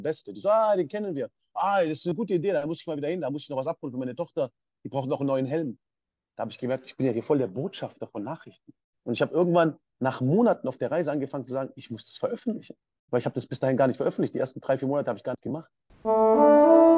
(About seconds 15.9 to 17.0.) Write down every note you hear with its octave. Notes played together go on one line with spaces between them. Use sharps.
A3
D4
E4